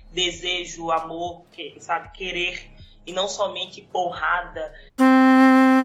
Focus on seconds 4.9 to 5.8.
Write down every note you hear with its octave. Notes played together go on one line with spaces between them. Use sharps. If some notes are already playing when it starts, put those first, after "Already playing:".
C4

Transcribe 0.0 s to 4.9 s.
desejo, amor, que, sabe, querer, e não somente porrada,